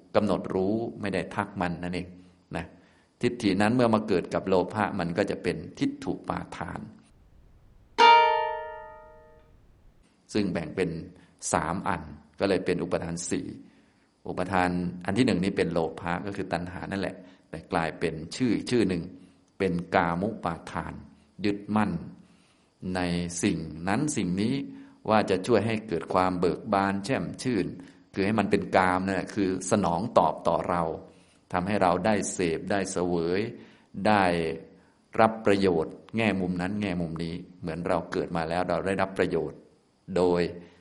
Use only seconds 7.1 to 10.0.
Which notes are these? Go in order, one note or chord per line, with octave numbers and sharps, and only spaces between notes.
A4 A#4 D#5 A5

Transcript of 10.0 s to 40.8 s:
ซึ่งแบ่งเป็นสามอันก็เลยเป็นอุปทานสี่อุปทานอันที่หนึ่งนี้เป็นโลภะก็คือตัณหานั่นแหละแต่กลายเป็นชื่อชื่อหนึ่งเป็นกามุปาทานยึดมั่นในสิ่งนั้นสิ่งนี้ว่าจะช่วยให้เกิดความเบิกบานแช่มชื่นคือให้มันเป็นกามนะ่ะคือสนองตอบต่อเราทำให้เราได้เสพได้เสวยได้รับประโยชน์ แง่มุมนั้นแง่มุมนี้ เหมือนเราเกิดมาแล้วเราได้รับประโยชน์โดย